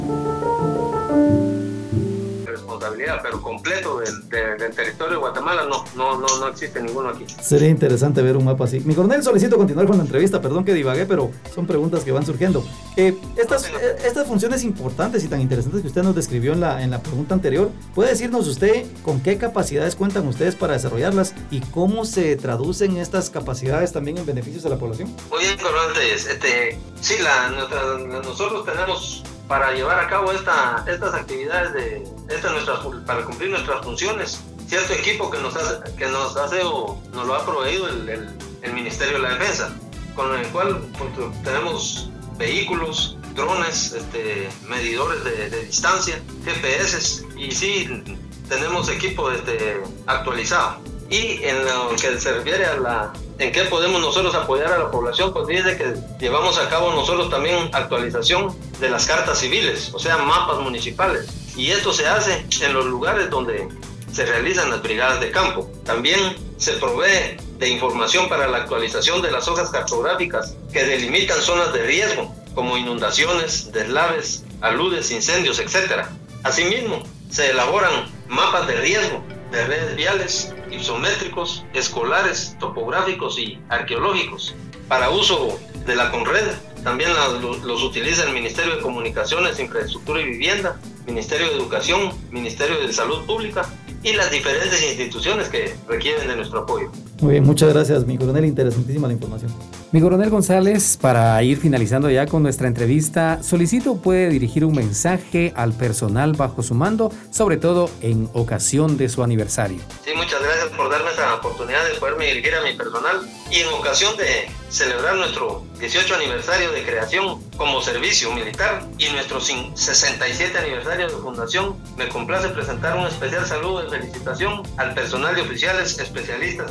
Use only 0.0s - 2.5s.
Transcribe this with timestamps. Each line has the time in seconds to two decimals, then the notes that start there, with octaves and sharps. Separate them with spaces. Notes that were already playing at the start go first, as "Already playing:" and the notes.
Already playing: D3 F3 A3
0.09 A4
0.25 A4
0.42 A#4
0.59 D3 F3 A3 A4
0.75 A#4
0.92 A4
1.09 D4
1.26 A2 G3
1.92 A2 G3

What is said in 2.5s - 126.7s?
responsabilidad, pero completo del, del territorio de Guatemala no, no, no, no existe ninguno aquí. Sería interesante ver un mapa así. Mi coronel, solicito continuar con la entrevista, perdón que divagué, pero son preguntas que van surgiendo. Eh, estas, eh, estas funciones importantes y tan interesantes que usted nos describió en la, en la pregunta anterior, ¿puede decirnos usted con qué capacidades cuentan ustedes para desarrollarlas y cómo se traducen estas capacidades también en beneficios a la población? Muy bien, coronel. Este, sí, la, nosotros tenemos para llevar a cabo esta, estas actividades de esta nuestra, para cumplir nuestras funciones cierto equipo que nos hace, que nos hace o nos lo ha proveído el, Ministerio de la Defensa, con el cual pues, tenemos vehículos, drones, este, medidores de, distancia, GPS y sí tenemos equipo este, actualizado. Y en lo que se refiere a la en qué podemos nosotros apoyar a la población, pues dice que llevamos a cabo nosotros también actualización de las cartas civiles, o sea, mapas municipales. Y esto se hace en los lugares donde se realizan las brigadas de campo. También se provee de información para la actualización de las hojas cartográficas que delimitan zonas de riesgo como inundaciones, deslaves, aludes, incendios, etc. Asimismo, se elaboran mapas de riesgo de redes viales, isométricos, escolares, topográficos y arqueológicos. Para uso de la Conred, también los utiliza el Ministerio de Comunicaciones, Infraestructura y Vivienda, Ministerio de Educación, Ministerio de Salud Pública y las diferentes instituciones que requieren de nuestro apoyo. Muy bien, muchas gracias, mi coronel. Interesantísima la información. Mi coronel González, para ir finalizando ya con nuestra entrevista, solicito puede dirigir un mensaje al personal bajo su mando, sobre todo en ocasión de su aniversario. Sí, muchas gracias por darme esta oportunidad de poderme dirigir a mi personal y en ocasión de celebrar nuestro 18 aniversario de creación como servicio militar y nuestro 67 aniversario de fundación, me complace presentar un especial saludo de felicitación al personal de oficiales, especialistas